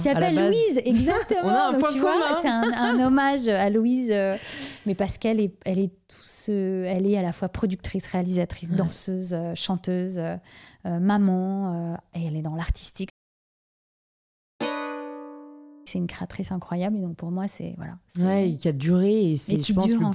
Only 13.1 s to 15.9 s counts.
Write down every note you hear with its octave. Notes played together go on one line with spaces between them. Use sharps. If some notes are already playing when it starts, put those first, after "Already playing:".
D4 B4 C#5 D#5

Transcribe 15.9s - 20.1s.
C'est une créatrice incroyable. Et donc pour moi, c'est voilà. c'est- Ouais, et qui a duré, et c'est, je pense, le encore.